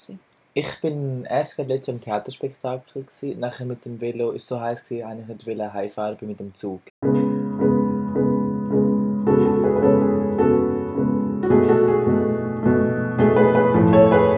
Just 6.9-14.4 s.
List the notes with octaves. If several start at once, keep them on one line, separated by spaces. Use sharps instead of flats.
C#3 G#3 B3
C#3 G#3 B3
C#3 G#3 B3
C#3 G#3 B3
C#3 G#3 B3 F#4 A4
F#4 A4
G#4 B4
B4
C#3 G#3 B3 A4 C#5
G#4
G#4
C#3 G#3 B3 F#4 A4
C#3 G#3 B3
F#4
B2 A3 G#4
F#4 A4
G#4
B2 A3
B2 A3
B2 A3 G#4
G#4 B4
G#4 B4
A2 F3 A3
A4 C#5
G#4 B4